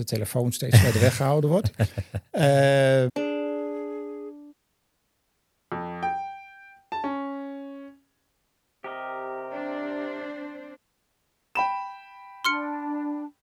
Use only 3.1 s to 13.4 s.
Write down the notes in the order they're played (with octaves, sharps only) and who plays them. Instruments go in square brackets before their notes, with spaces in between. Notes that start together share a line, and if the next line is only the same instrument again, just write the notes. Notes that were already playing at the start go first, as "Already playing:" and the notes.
[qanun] D4 [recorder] G#4
[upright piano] F2
G5
A5
C#4
[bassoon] C3 [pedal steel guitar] G4 A#4 D#5
[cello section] C4 D4 C5
[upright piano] G5 B5 E7
[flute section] D4 [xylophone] C6 F6 C#7